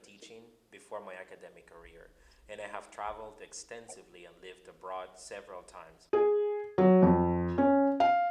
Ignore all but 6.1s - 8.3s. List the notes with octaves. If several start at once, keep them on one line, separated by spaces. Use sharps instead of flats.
G#4
F#3
F2
C#4
F5